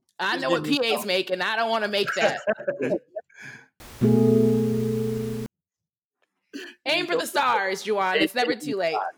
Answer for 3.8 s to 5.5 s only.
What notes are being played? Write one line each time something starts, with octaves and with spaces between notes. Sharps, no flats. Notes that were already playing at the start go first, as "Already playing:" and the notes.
B2 A3 G#4